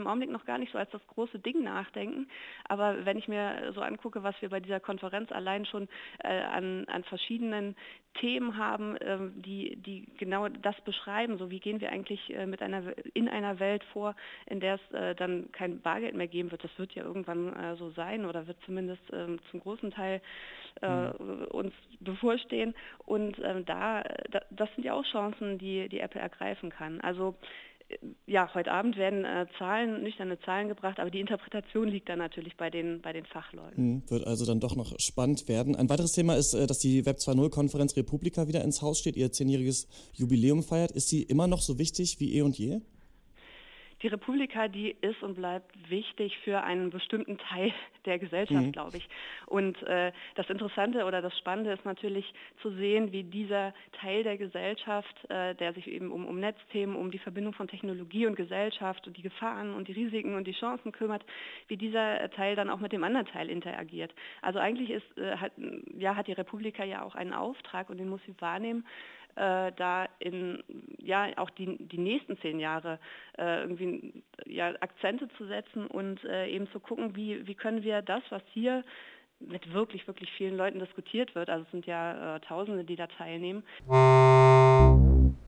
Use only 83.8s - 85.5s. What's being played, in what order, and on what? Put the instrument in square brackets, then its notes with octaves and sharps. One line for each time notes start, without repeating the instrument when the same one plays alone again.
[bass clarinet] C3
[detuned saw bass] C2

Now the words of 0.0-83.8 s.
Augenblick noch gar nicht so als das große Ding nachdenken. Aber wenn ich mir so angucke, was wir bei dieser Konferenz allein schon äh, an, an verschiedenen Themen haben, ähm, die, die genau das beschreiben, so wie gehen wir eigentlich äh, mit einer, in einer Welt vor, in der es äh, dann kein Bargeld mehr geben wird. Das wird ja irgendwann äh, so sein oder wird zumindest ähm, zum großen Teil mhm. uns bevorstehen. Und ähm, da, das sind ja auch Chancen, die, die Apple ergreifen kann. Also ja, heute Abend werden äh, Zahlen, nüchterne Zahlen gebracht, aber die Interpretation liegt dann natürlich bei den, bei den Fachleuten. Hm, wird also dann doch noch spannend werden. Ein weiteres Thema ist, äh, dass die Web 2.0-Konferenz Republika wieder ins Haus steht, ihr zehnjähriges Jubiläum feiert. Ist sie immer noch so wichtig wie eh und je? Die Republika, die ist und bleibt wichtig für einen bestimmten Teil der Gesellschaft, mhm. glaube ich. Und äh, das Interessante oder das Spannende ist natürlich zu sehen, wie dieser Teil der Gesellschaft, äh, der sich eben um, um Netzthemen, um die Verbindung von Technologie und Gesellschaft und die Gefahren und die Risiken und die Chancen kümmert, wie dieser Teil dann auch mit dem anderen Teil interagiert. Also eigentlich ist, äh, hat, ja, hat die Republika ja auch einen Auftrag und den muss sie wahrnehmen äh, da in ja auch die, die nächsten zehn Jahre äh, irgendwie ja, Akzente zu setzen und äh, eben zu gucken, wie, wie können wir das, was hier mit wirklich, wirklich vielen Leuten diskutiert wird, also es sind ja äh, Tausende, die da teilnehmen,